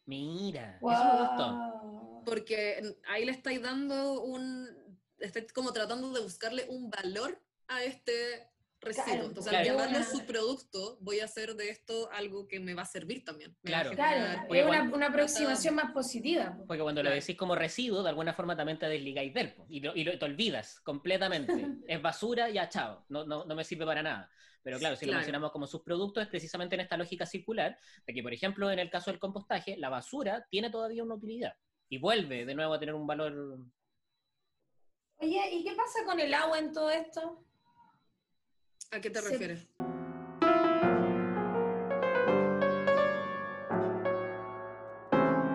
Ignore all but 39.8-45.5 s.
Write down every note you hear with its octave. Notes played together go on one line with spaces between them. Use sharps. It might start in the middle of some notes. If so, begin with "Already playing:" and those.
Already playing: E2 C3 F3 F#4
E4
F4
E4
B1 A2 F3 A#3 F4
G#4
A#4
C#5
C5
B4
G2 D3 G3 C5
C#5
C#5
D5
A#1 A2 F#3
C#5
C#2 C3 E3 A3 C#4 C5